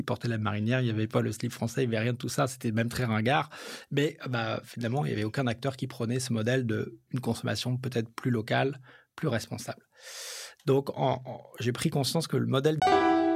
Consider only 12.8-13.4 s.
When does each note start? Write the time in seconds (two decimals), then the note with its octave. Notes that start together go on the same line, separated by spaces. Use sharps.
12.82 F#5
12.87 G4
12.92 E4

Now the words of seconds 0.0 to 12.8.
portait la marinière, il n'y avait pas le slip français, il n'y avait rien de tout ça. C'était même très ringard, mais bah finalement il n'y avait aucun acteur qui prenait ce modèle de une consommation peut-être plus locale, plus responsable. Donc j'ai pris conscience que le modèle